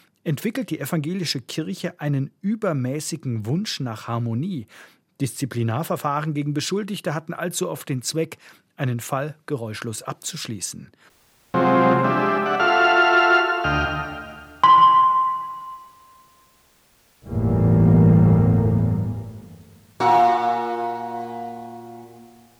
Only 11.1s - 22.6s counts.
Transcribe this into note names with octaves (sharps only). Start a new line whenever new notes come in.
C3 F3 F#3 G#3 C4
G#3 D4 G4 E5
D5 E5 F#5
F4 F#4 A4 E5 F5 F6
D2 D#5 G5 F6
C6
G1 E2 A2 E3 G3 A#3
A#2 F#4